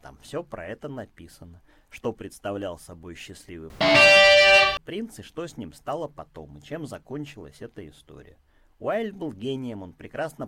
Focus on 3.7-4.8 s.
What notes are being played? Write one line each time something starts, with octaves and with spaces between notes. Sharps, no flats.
D4 E5
G4 D5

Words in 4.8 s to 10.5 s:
принц и что с ним стало потом, и чем закончилась эта история. Уайльд был гением, он прекрасно